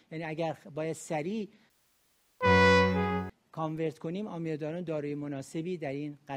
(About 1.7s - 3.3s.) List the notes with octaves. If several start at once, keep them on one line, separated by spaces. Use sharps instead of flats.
F#2 B4
G#4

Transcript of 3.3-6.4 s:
convert کنیم آمیودارون داروی مناسبی در این